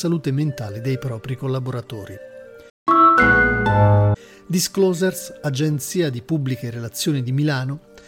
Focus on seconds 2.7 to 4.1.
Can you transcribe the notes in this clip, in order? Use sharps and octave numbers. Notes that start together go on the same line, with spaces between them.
E4 C#6 E6
A#1 G#3 B3 F#6 C7
G#2 A5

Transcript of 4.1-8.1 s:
Disclosers, agenzia di pubbliche relazioni di Milano,